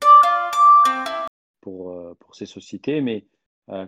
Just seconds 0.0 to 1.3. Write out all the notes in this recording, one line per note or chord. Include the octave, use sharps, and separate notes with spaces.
D5
F4
D6
C4
E4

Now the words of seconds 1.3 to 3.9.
pour, pour ces sociétés, mais